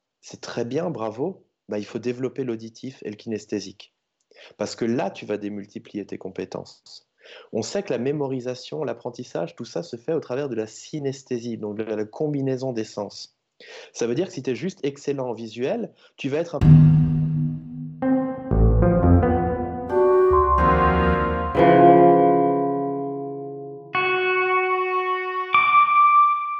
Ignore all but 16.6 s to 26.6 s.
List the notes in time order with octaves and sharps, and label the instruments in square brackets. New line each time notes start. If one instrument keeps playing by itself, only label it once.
[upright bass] D#3 B3
[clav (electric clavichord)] C4
A1
F3
F2
B3
[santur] D4 G4 [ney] F#4
[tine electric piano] C#2 C6
[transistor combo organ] D#2 F3 [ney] A#3 [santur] C4 F#4 A#4
[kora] C#3 E3 F3
[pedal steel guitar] F#4
D6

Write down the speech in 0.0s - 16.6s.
c'est très bien, bravo, bah, il faut développer l'auditif et le kinesthésique. Parce que là, tu vas démultiplier tes compétences. On sait que la mémorisation, l'apprentissage, tout ça se fait au travers de la synesthésie, donc de la combinaison des sens. Ça veut dire que si tu es juste excellent en visuel, tu vas être un